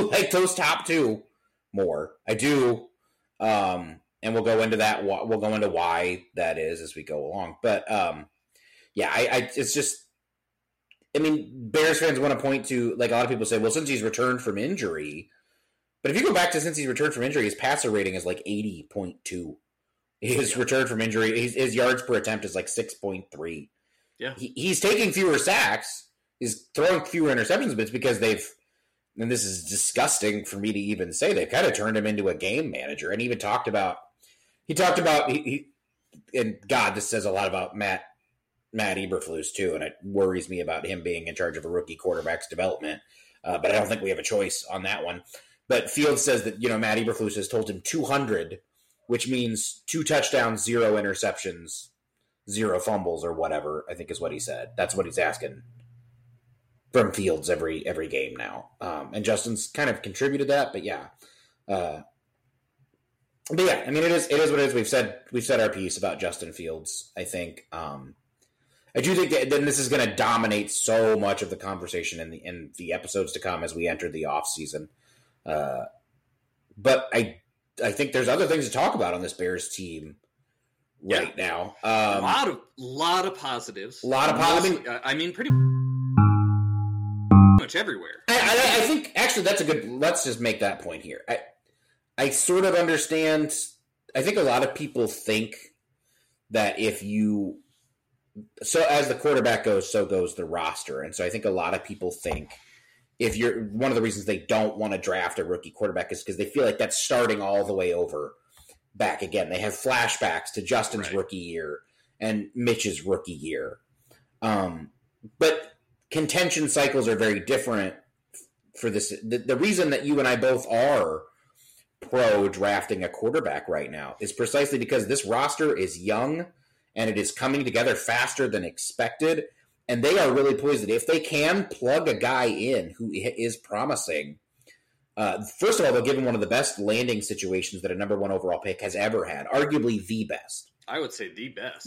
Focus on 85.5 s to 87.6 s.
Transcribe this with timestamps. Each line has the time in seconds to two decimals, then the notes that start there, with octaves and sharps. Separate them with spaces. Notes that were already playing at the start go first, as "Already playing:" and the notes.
Already playing: C3
86.18 G#2
87.31 G2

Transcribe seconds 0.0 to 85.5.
like those top two more. I do, um, and we'll go into that. We'll go into why that is as we go along. But um, yeah, I, I it's just. I mean, Bears fans want to point to like a lot of people say, well, since he's returned from injury, but if you go back to since he's returned from injury, his passer rating is like eighty point two. His return from injury, his, his yards per attempt is like six point three. Yeah. he, he's taking fewer sacks. He's throwing fewer interceptions, but it's because they've and this is disgusting for me to even say they've kind of turned him into a game manager and even talked about he talked about he, he and god this says a lot about matt matt eberflus too and it worries me about him being in charge of a rookie quarterback's development uh, but i don't think we have a choice on that one but field says that you know matt eberflus has told him 200 which means two touchdowns zero interceptions zero fumbles or whatever i think is what he said that's what he's asking from Fields every every game now. Um, and Justin's kind of contributed that, but yeah. Uh, but yeah, I mean it is it is what it is. We've said we've said our piece about Justin Fields. I think um, I do think that then this is going to dominate so much of the conversation in the in the episodes to come as we enter the off season. Uh, but I I think there's other things to talk about on this Bears team right now. a Um, lot of lot of positives. A lot of positives. I mean- I mean, pretty